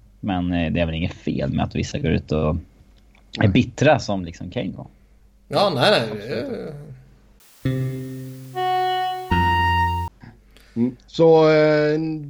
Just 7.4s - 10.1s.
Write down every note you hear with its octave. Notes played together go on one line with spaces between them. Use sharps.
C3
F#4
F2 A#5